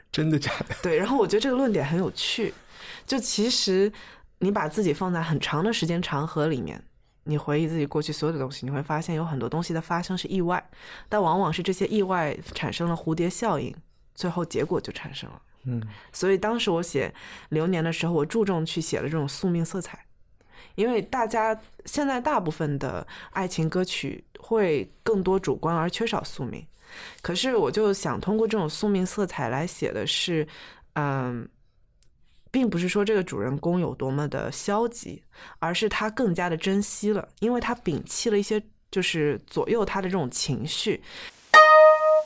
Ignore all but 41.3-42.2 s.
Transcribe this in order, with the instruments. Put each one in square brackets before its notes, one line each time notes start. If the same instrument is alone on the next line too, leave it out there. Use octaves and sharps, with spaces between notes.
[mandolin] D#5 A#5